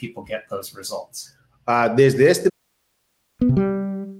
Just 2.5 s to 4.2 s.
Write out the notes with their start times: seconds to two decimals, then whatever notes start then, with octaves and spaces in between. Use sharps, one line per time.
3.41 B3
3.49 C3
3.57 G3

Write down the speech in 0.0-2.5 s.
people get those results. Uh, desde este